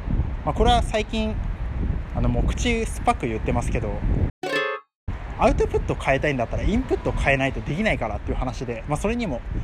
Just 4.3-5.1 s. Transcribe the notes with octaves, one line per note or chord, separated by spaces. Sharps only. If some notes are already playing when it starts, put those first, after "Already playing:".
F#4 G#4 A4 C5 C#5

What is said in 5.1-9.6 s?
アウトプットを変えたいんだったらインプットを変えないとできないからっていう話で、まあ、それにも